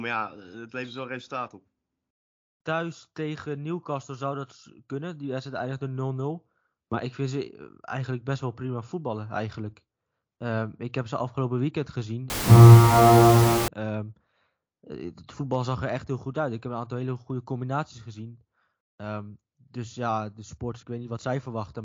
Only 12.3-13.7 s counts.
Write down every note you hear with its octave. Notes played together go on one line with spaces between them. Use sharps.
A#2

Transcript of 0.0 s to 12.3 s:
Maar ja, het levert wel resultaat op. thuis tegen Newcastle zou dat kunnen. Die wedstrijd eindigde 0-0. Maar ik vind ze eh, eigenlijk best wel prima voetballen eigenlijk. Ehm, ik heb ze afgelopen weekend gezien.